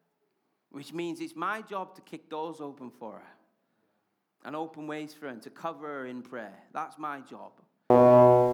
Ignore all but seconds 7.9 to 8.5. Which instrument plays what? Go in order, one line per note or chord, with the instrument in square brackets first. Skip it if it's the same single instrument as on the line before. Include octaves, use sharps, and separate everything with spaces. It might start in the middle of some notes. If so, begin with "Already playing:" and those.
Already playing: [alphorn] B2